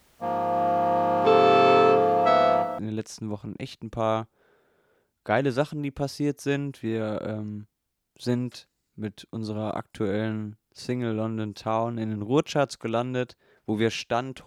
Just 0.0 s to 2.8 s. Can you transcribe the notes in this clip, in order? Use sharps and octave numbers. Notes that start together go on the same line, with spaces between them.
G#2 F3 A#3
C3 A4
B3 E5